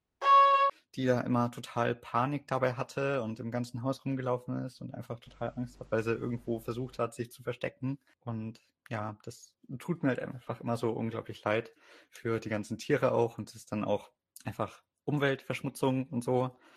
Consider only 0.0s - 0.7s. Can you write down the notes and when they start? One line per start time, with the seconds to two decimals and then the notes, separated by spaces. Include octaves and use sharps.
0.22 C#5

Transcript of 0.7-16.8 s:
die da immer total Panik dabei hatte und im ganzen Haus rumgelaufen ist und einfach total Angst hat, weil sie irgendwo versucht hat, sich zu verstecken. Und ja, das tut mir halt einfach immer so unglaublich leid für die ganzen Tiere auch und es ist dann auch einfach Umweltverschmutzung und so.